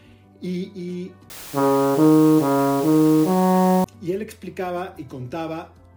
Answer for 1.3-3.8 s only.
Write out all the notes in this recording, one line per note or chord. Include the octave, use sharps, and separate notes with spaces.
C#3
D#3
C#3
D#3
F#3